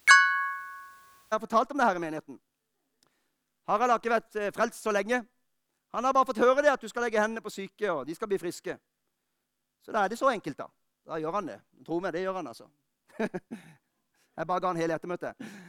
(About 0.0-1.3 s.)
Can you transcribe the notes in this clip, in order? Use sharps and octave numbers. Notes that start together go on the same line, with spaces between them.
C#6 F#6 G#6 C#7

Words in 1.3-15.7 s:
har fortalt om det her i menigheten. Harald har ikke vært eh, frelst så lenge. Han har bare fått høre det at du skal legge hendene på syke, og de skal bli friske. Så da er det så enkelt, da. Da gjør han det. Tro meg, det gjør han, altså. jeg bare ga han hele ettermøtet.